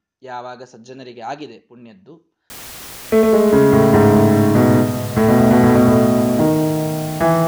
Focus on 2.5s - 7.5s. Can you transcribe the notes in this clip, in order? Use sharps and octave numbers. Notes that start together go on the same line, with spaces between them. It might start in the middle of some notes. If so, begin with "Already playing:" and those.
A3
A3
G#3
C#3
A2
G#2
A2
B2
A2
B2
A2
B2
A2
B2
A2
D#3
E3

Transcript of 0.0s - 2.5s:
ಯಾವಾಗ ಸಜ್ಜನರಿಗೆ ಆಗಿದೆ ಪುಣ್ಯದ್ದು,